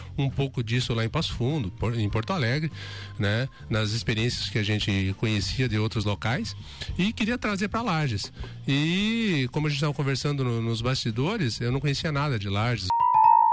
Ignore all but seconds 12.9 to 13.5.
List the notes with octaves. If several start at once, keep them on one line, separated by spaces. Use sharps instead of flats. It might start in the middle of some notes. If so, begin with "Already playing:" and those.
Already playing: A#5
B5
A5
A#5